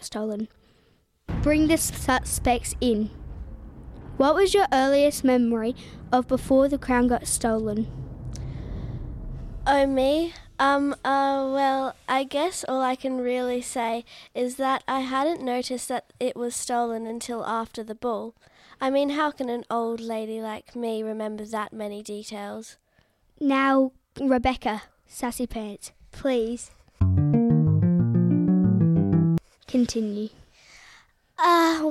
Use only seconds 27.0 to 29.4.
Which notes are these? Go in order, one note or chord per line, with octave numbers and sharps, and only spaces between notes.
F#2
D3
A#3
D#3
G#2
F3
A#2
F3
D4
F#3
A2
E3
G2
E3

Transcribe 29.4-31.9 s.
continue. Uh,